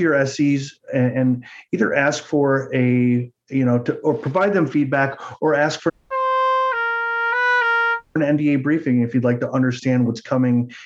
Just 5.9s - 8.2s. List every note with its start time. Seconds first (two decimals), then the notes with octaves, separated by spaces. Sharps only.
6.13 C5
6.72 A#4
7.33 B4
7.62 A#4